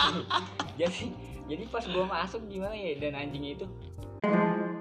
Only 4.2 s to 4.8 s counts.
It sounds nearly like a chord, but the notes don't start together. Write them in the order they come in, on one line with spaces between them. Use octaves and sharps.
G#3 E3 F3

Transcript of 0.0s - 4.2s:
jadi jadi pas gue masuk gimana ya dan anjingnya itu